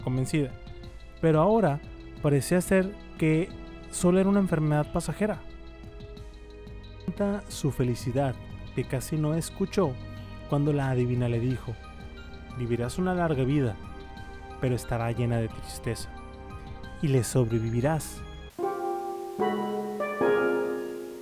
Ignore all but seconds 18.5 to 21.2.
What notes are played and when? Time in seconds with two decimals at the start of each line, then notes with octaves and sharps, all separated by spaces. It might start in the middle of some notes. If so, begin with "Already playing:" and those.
18.59 F4 G4
19.39 G#3 F#4 A4 B5
20.00 D5
20.21 C4 F4 G#4 A#4 G#5